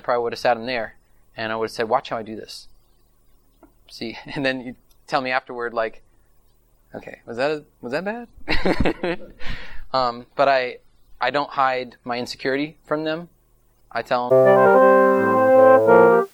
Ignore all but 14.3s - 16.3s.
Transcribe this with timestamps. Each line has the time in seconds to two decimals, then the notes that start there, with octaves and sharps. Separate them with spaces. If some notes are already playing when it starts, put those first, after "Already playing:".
Already playing: C3
14.45 G3 D5
14.55 C5
14.65 A#4
14.74 C4 C5
14.81 G3
15.17 A2
15.52 A2
15.87 F3 A#3 A#4
16.12 G4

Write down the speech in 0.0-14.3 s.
I probably would have sat them there, and I would have said, "Watch how I do this." See, and then you tell me afterward, like, okay, was that was that bad? um, but I I don't hide my insecurity from them. I tell